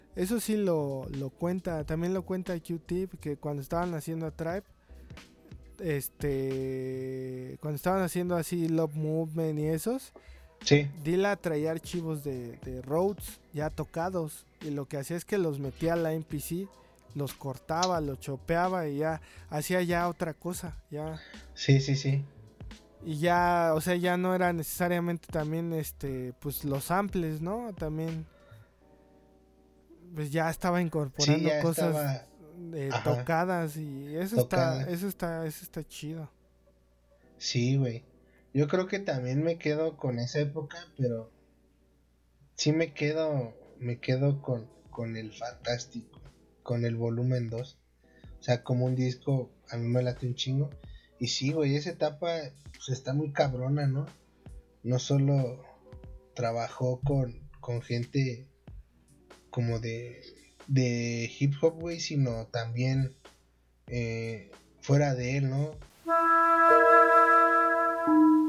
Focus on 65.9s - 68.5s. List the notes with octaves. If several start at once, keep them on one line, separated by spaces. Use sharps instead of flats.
E4
A#4 D#5
D#4 B5